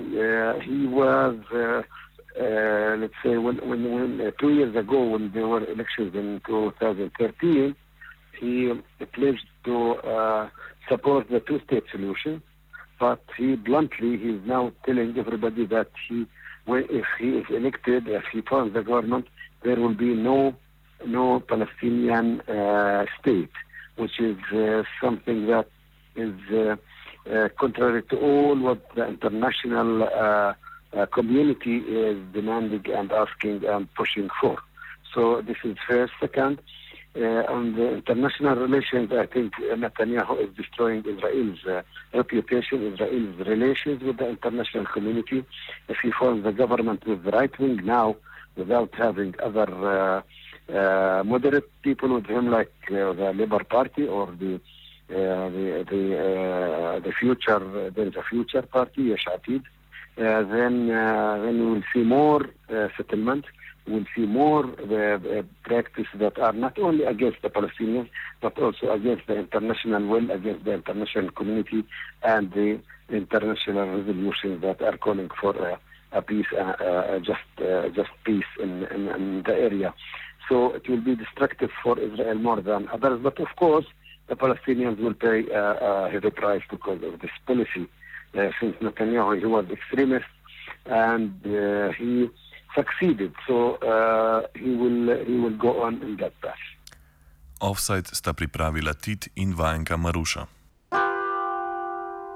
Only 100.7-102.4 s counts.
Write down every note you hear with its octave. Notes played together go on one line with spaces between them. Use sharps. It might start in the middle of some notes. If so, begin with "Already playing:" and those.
F4 G4 B4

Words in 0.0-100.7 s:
uh, he was uh, uh, let's say when, when, when uh, two years ago when there were elections in 2013, he pledged to uh, support the two-state solution, but he bluntly he's now telling everybody that he, when, if he is elected, if he forms the government, there will be no no Palestinian uh, state, which is uh, something that is contrary to all what the international uh, community is demanding and asking and pushing for. So this is first. Second, uh, on the international relations, I think Netanyahu is destroying Israel's uh, reputation, Israel's relations with the international community. If he forms the government with the right wing now, without having other uh, uh, moderate people with him, like uh, the Labour Party or the the the, the future, there is a future party, Yesh Atid, uh, then uh, then we will see more uh, We'll see more uh, practices that are not only against the Palestinians, but also against the international will, against the international community, and the international resolutions that are calling for uh, a peace, uh, uh, just uh, just peace in, in, in, the area. So it will be destructive for Israel more than others. But of course, the Palestinians will pay a heavy price because of this policy. Since Netanyahu, he was extremist, and he succeeded. So uh, he will he will go on in that path. Offside sta pripravila Tit in Vajenka Maruša.